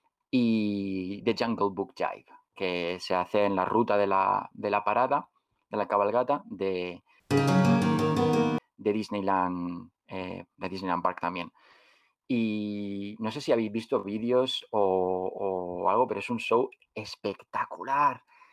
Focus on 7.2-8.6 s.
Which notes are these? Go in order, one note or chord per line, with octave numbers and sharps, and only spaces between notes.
C#3
D#4
F#3 C#4
A#3
D#3
D#3
D#3 B3
A#3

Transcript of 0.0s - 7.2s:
y The Jungle Book Jive, que se hace en la ruta de la, parada, de la cabalgata de,